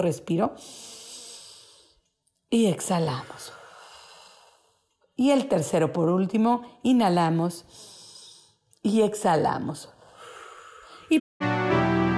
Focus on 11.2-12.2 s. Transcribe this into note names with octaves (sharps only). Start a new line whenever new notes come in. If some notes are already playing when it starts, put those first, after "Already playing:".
A#2 F#3 D4 F#4
E2 B2 F#3 E4 G4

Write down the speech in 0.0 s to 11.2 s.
respiro. Y exhalamos. Y el tercero, por último, inhalamos y exhalamos. Y